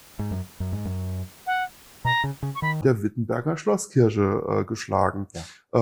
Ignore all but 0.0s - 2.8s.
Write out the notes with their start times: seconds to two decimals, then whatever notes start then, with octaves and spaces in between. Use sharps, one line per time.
0.19 G#2
0.31 F#2
0.60 F#2
0.72 G#2
0.85 F#2
1.47 F#5
2.05 B2 A#5
2.24 C#3
2.43 C#3
2.55 C#6
2.62 D#3 B5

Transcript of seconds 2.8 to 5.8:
der Wittenberger Schlosskirche äh, geschlagen. Ja.